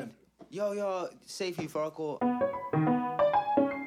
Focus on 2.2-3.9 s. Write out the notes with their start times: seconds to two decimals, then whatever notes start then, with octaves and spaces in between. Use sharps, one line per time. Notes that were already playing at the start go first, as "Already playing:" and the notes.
2.21 B3
2.41 C#5
2.53 B5
2.73 D#3
2.87 B3
3.19 D5
3.33 G#5
3.57 C#4
3.71 C7